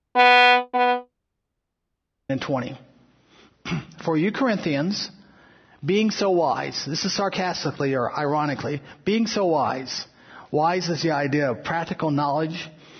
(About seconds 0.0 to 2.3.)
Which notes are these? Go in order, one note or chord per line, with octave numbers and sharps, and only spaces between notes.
B3
B3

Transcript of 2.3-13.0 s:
and 20. For you Corinthians, being so wise, this is sarcastically or ironically, being so wise, wise is the idea of practical knowledge.